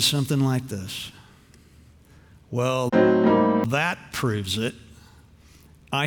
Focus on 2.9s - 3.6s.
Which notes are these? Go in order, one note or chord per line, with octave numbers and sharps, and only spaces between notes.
A2 F#3 C4 D#4 C5
A2 G3 A#3 D#4